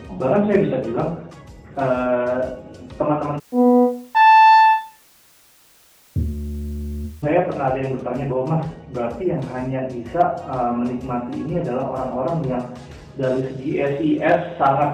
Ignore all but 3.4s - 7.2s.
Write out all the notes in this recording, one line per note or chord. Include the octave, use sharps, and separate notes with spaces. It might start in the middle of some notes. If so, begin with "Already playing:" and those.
B3
A5
D2